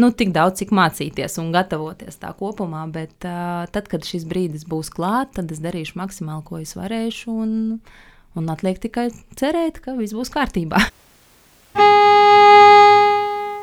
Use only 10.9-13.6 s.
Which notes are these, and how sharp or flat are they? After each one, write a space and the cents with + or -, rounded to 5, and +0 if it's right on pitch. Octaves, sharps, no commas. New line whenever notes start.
G#4 -15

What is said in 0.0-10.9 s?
Nu, tik daudz, cik mācīties un gatavoties tā kopumā, bet uh, tad, kad šis brīdis būs klāts, tad es darīšu maksimāli, ko es varēšu. Un, Un atliek tikai cerēt, ka viss būs kārtībā.